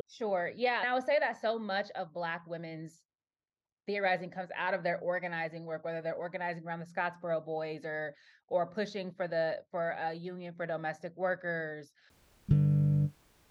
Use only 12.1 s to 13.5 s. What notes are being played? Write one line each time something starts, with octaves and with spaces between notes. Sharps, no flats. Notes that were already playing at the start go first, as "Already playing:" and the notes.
G2 D3 G3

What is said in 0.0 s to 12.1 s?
Sure. Yeah. And I would say that so much of Black women's theorizing comes out of their organizing work, whether they're organizing around the Scottsboro Boys or or pushing for the for a union for domestic workers,